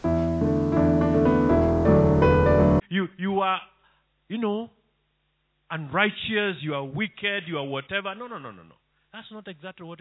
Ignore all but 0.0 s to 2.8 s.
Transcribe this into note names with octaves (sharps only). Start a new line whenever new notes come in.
E2 E4
D3 A3
E4
E2 D4
D4
D3 A3
B3
E1 E4
D2 D3 F#3 A3 D5
E1 B4
D5
D3 F#3 A3